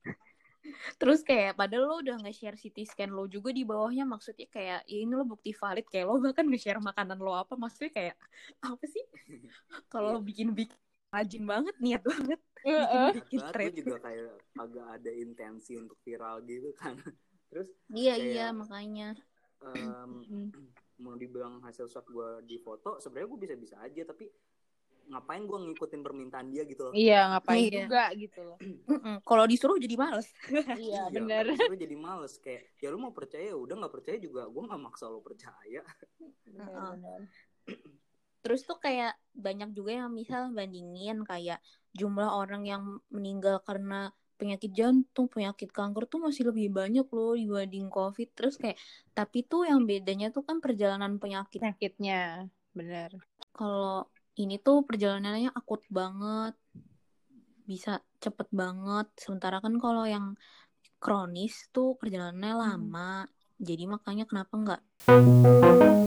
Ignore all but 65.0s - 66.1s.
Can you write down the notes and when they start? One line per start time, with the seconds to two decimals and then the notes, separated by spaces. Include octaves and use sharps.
65.08 B2 B3 B4
65.27 B2
65.44 B3
65.62 F3 B3 F4
65.81 G#3 D#4